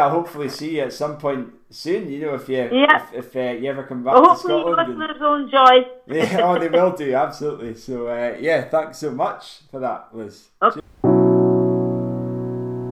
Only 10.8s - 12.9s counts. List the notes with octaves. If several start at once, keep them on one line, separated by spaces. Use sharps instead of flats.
B2 F#3 C#4 E4